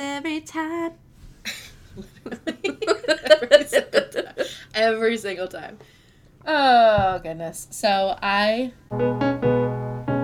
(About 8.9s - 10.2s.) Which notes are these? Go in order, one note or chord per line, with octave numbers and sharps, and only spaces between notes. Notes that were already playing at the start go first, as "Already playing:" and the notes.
Already playing: B2 G#3
B3
C#4
B2 G#3 B3
B2 G#3 C#4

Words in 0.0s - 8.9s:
every time. every, single time. every single time. Oh goodness! So I